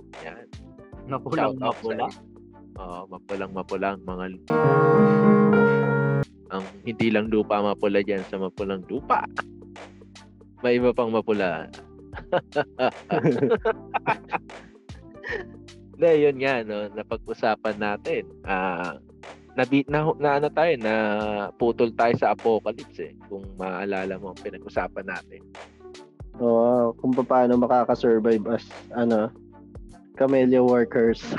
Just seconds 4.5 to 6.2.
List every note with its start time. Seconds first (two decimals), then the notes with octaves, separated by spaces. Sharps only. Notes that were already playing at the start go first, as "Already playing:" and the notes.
Already playing: D#3 A#3
4.63 C#3
4.94 G#3
5.23 G#3
5.52 C#3 A#4
5.83 A#4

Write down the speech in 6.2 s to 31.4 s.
ang hindi lang lupa mapula diyan sa mapulang lupa. May iba pang mapula. Na yun nga no, napag-usapan natin. Ah, nabi na, na ano tayo na putol tayo sa apocalypse eh. Kung maalala mo ang pinag-usapan natin. Oo, kung paano makakasurvive as ano Camellia workers